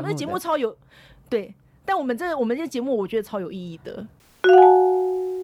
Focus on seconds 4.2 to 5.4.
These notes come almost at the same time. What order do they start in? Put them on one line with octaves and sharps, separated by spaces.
F#4 F5 F#5 G#5 A5